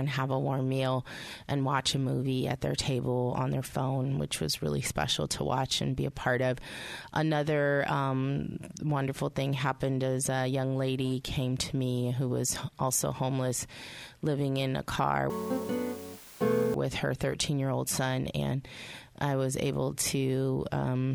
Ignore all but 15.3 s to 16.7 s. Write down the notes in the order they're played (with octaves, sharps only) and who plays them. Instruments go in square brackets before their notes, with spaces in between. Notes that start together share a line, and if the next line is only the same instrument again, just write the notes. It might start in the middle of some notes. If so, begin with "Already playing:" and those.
Already playing: [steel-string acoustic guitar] F#2 F#3 A3
C4
B3 D4
E2 B2 A3 B3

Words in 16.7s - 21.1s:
with her 13 year old son, and I was able to um,